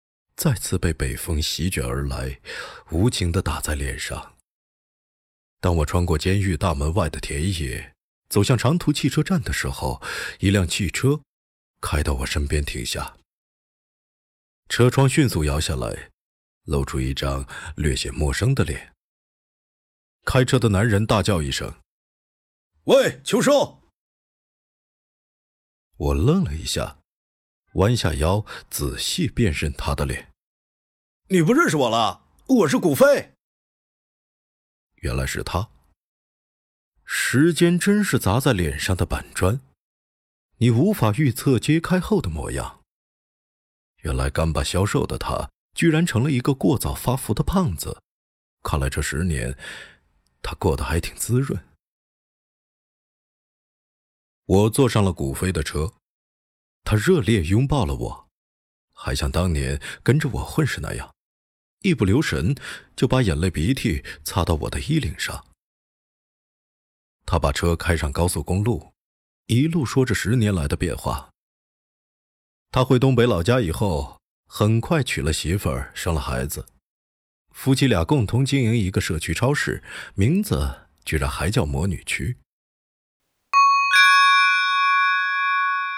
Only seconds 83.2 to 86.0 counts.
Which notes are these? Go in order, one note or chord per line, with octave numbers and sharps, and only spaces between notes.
C#6
F#6 G#6 D7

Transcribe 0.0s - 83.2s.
再次被北风席卷而来，无情的打在脸上。当我穿过监狱大门外的田野，走向长途汽车站的时候，一辆汽车开到我身边停下。车窗迅速摇下来，露出一张略显陌生的脸。开车的男人大叫一声：“喂，秋收！”我愣了一下，弯下腰仔细辨认他的脸。“你不认识我了？我是古飞。”原来是他。时间真是砸在脸上的板砖，你无法预测揭开后的模样。原来干巴消瘦的他，居然成了一个过早发福的胖子。看来这十年，他过得还挺滋润。我坐上了古飞的车，他热烈拥抱了我，还像当年跟着我混时那样。一不留神，就把眼泪鼻涕擦到我的衣领上。他把车开上高速公路，一路说着十年来的变化。他回东北老家以后，很快娶了媳妇儿，生了孩子，夫妻俩共同经营一个社区超市，名字居然还叫“魔女区”。